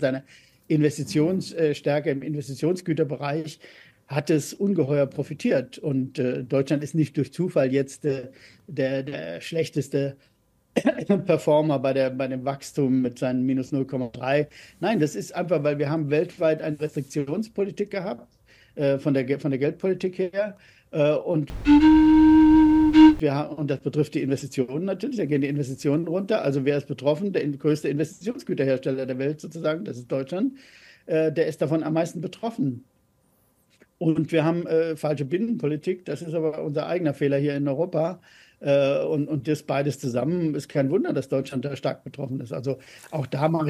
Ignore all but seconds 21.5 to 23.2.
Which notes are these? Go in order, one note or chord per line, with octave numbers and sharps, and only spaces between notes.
D4
D#4
D#4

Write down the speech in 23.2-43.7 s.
wir und das betrifft die Investitionen natürlich, da gehen die Investitionen runter. Also wer ist betroffen? Der größte Investitionsgüterhersteller der Welt sozusagen, das ist Deutschland. Äh, der ist davon am meisten betroffen. Und wir haben äh, falsche Binnenpolitik. Das ist aber unser eigener Fehler hier in Europa. Äh, und, und das beides zusammen ist kein Wunder, dass Deutschland da stark betroffen ist. Also auch da mache